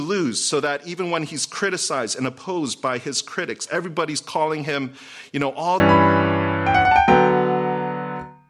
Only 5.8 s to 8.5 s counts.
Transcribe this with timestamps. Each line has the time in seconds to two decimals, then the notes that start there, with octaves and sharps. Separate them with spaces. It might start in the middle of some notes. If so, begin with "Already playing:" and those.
Already playing: G2 E3 G3 C#4
5.89 B5
6.66 G5
6.74 F#5
6.85 F#5
6.91 A5
6.96 G5
7.08 D3 F#3 B3 G5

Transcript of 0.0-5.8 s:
lose, so that even when he's criticized and opposed by his critics, everybody's calling him, you know, all